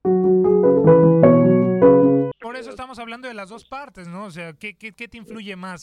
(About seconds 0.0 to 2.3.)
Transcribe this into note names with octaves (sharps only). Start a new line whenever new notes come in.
F#3 F#4
F#3 F#4
F#3 G#4
C#3 B4
A4
E3 B4
E3
B2 C#5
F#3
F#3
C#3 B4
C#3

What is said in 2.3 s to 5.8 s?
Por eso estamos hablando de las dos partes, ¿no? O sea, ¿qué, qué, qué te influye más?